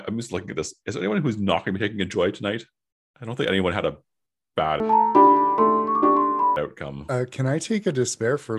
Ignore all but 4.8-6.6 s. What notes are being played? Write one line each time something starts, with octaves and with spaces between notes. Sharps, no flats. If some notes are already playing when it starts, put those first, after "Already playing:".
Already playing: A3
A5
A#5
D4 G4 B5
B5
A3 C6
C#6
D6
D4 G4 C#6
C6
B5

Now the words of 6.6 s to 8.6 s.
outcome. Uh, can I take a despair for